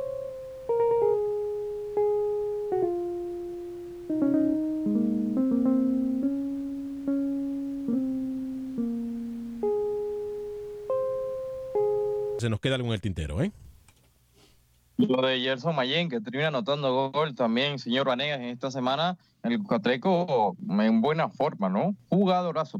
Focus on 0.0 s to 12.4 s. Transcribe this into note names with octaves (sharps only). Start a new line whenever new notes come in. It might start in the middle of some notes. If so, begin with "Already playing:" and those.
Already playing: C5 C#5
A#4
A#4
A#4
G#4
G#4
F#4
F4
D#4
C#4
D#4
G#3
A#3
C4
A#3
C4
C#4
C#4
A#3
C4
A#3
G#4
C5
G#4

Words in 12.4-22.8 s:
se nos queda algo en el tintero. ¿eh? Lo de Gerson Mayen, que termina anotando gol también, señor Vanegas, en esta semana, el Catreco en buena forma, ¿no? Jugadorazo,